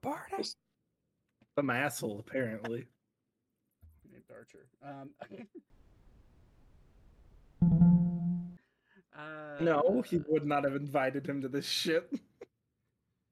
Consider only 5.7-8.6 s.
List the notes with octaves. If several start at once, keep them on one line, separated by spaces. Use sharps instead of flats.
F3
E3
F3